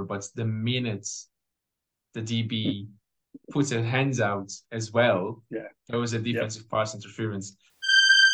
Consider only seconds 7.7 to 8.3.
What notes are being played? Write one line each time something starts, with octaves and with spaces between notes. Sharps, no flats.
G6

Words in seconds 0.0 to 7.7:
But the minute the DB puts his hands out as well, yeah, there was a defensive yeah. pass interference.